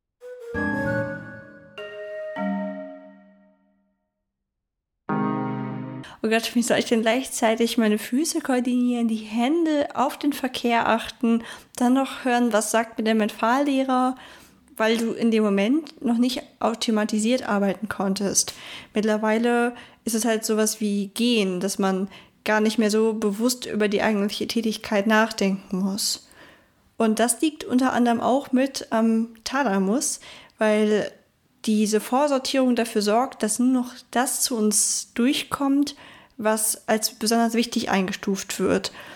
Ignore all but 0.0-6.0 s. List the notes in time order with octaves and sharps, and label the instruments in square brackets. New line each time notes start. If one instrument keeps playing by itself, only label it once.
[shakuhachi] B4
A#4
[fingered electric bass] F2 [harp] G#2 C4 D4 [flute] G#6
[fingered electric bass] C3 [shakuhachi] C#5
[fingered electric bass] A#2 E3 [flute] F#6
[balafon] G#4 [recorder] D#5
[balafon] G3 C#4
[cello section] C3 [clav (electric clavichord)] D#3 [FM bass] G#3